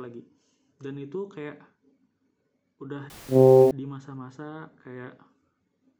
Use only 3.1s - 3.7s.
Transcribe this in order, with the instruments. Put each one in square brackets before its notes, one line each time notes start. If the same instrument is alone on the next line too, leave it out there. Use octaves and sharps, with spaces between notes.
[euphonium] C3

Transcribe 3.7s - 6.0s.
di masa-masa kayak